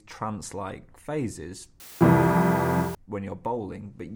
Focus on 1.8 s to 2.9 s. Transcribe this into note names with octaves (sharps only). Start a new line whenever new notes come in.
C2 F2 E3